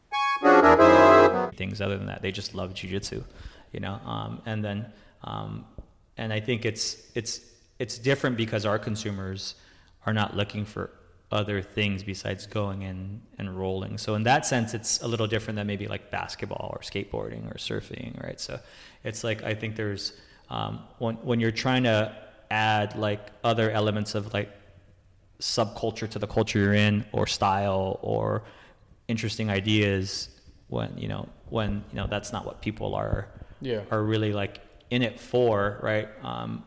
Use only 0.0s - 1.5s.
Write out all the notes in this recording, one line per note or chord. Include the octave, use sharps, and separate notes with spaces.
G#5 C#6
F3 C#4 D4 F#4 G#4
E2 D4 E4 G#4 A#4
F#2 D#3 E4 G#4 C5 E5
F#3 B3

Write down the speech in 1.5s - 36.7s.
things other than that. They just love jujitsu, you know. Um, and then um, and I think it's it's it's different because our consumers are not looking for other things besides going and, and rolling. So in that sense, it's a little different than maybe like basketball or skateboarding or surfing, right? So it's like I think there's um, when when you're trying to add like other elements of like subculture to the culture you're in or style or interesting ideas when you know when you know that's not what people are yeah. are really like in it for right um,